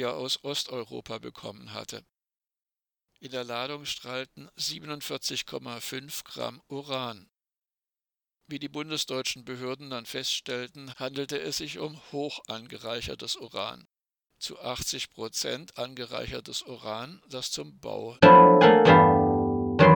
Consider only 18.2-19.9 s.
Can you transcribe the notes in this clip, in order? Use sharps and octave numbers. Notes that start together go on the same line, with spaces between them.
F3 F#3 A3 B3 D4 E4
A3 A#3 A4 F5 F#5 G#5
E2 G2 B3 G4 F5 A5
E2 D#3 F#3 B4 D5 C6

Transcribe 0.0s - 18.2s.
er aus Osteuropa bekommen hatte in der Ladung strahlten 47,5 Gramm Uran. Wie die bundesdeutschen Behörden dann feststellten, handelte es sich um hoch angereichertes Uran. zu 80 Prozent angereichertes Uran, das zum Bau